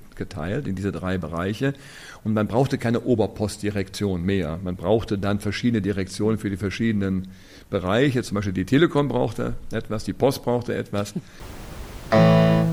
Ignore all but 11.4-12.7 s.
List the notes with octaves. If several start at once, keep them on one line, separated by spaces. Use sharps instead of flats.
A2 E3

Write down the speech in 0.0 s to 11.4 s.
geteilt in diese drei Bereiche und man brauchte keine Oberpostdirektion mehr. Man brauchte dann verschiedene Direktionen für die verschiedenen Bereiche. Zum Beispiel die Telekom brauchte etwas, die Post brauchte etwas